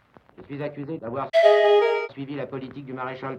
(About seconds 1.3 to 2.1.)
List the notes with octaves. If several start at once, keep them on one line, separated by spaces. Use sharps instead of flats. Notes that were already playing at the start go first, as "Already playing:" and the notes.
E5
G#4 D#5
G#4
A#4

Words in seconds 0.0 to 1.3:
Je suis accusé d'avoir